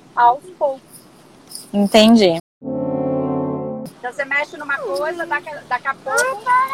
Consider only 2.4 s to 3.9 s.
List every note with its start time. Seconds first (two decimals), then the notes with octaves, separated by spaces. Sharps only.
2.64 F#2 D3 A3 C4